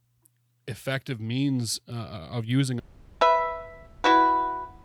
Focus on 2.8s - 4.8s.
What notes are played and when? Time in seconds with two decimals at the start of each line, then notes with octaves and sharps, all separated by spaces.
3.21 B4 E5
4.04 E4 F#4 B4